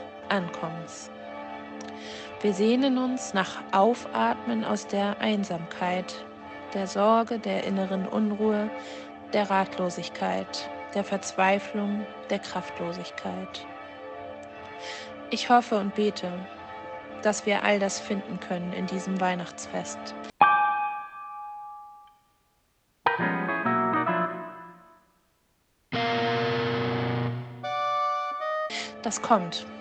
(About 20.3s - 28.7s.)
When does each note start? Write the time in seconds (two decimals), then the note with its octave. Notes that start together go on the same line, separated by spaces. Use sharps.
20.41 G#5 D6 G6
23.06 A#4 B4 G5
23.19 F3 G3 G#3 A#3 B3 C#4
23.48 E4 G#4 C#5
23.65 B1 A#3 F#4 E5
23.92 B3 D#4 F#4 A#4 D5
24.06 F3 F#3 D4 E4 F4 E5
25.93 B2 A#4 F5
27.64 D5 F#5 D6
28.41 D#5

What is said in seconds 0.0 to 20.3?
Ankommens. Wir sehnen uns nach Aufatmen aus der Einsamkeit, der Sorge, der inneren Unruhe, der Ratlosigkeit, der Verzweiflung, der Kraftlosigkeit. Ich hoffe und bete, dass wir all das finden können in diesem Weihnachtsfest.